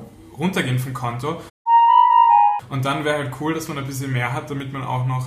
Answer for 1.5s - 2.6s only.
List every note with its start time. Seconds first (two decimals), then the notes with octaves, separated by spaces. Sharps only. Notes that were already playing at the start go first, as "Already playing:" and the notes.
1.67 A#5
1.88 B5
2.08 A#5
2.29 G#5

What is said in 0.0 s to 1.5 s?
runtergehen vom Konto.